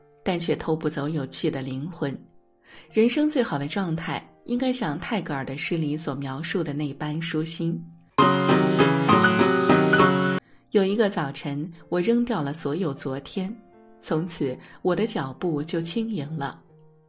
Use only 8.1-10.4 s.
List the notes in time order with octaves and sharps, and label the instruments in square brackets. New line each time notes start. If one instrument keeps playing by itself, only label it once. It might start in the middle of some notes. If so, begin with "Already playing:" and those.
[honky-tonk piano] C#3 F#3 C6 D#6
C3 D#3 F#3
C#3 E3
A2 F#3 C6 D#6
D#6 F#6
C3 F#3
C3 D#3 F#3
F#6
C#3 F#3 C#6 E6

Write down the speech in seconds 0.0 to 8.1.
但却偷不走有趣的灵魂。人生最好的状态，应该像泰戈尔的诗里所描述的那般舒心。